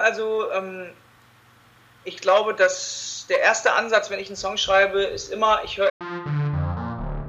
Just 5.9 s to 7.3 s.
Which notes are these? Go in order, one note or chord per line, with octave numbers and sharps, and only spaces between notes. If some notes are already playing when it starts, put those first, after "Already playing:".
F3
D3
F2
A#2
D1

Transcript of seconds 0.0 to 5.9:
Also ähm, ich glaube, dass der erste Ansatz, wenn ich einen Song schreibe, ist immer, ich höre